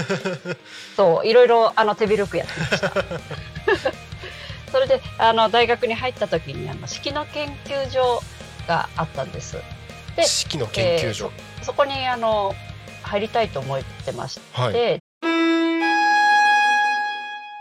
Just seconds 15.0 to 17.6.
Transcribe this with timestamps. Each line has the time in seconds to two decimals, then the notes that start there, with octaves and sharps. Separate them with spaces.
15.24 E4
15.82 G#5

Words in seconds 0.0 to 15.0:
そういろいろあの手広くやってました。それであの大学に入った時にあの式の研究所があったんです。で四季の研究所、そこにあの入りたいと思ってまして、はい。